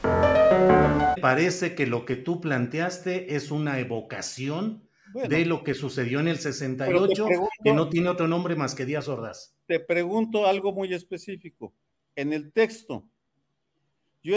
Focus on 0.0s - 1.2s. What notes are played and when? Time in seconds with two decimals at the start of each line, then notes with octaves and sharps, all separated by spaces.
0.04 F1
0.23 D5
0.35 D#5
0.51 F#3
0.69 D2
0.84 D4
1.00 F#5